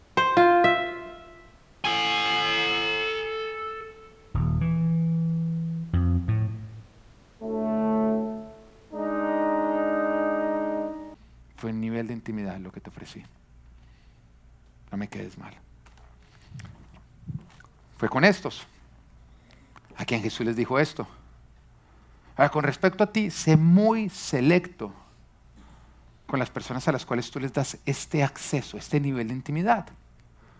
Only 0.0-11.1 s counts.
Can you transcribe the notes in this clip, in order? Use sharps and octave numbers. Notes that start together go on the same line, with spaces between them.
C5
F4
E5
A4 G#5
D#1
E3
F2
A2
D2 A2 A3
G#3 D4 D#4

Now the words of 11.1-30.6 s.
Fue el nivel de intimidad lo que te ofrecí. No me quedes mal. Fue con estos a quien Jesús les dijo esto. Ahora, con respecto a ti, sé muy selecto con las personas a las cuales tú les das este acceso, este nivel de intimidad.